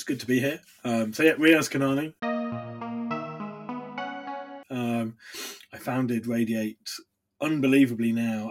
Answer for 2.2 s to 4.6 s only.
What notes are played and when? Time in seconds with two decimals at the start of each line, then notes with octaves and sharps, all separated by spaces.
2.22 A#3 D#5
2.52 A#2
2.81 A#3
3.10 D#3 E5
3.40 G#3
3.69 B3
3.98 C#4 F#5
4.27 C#4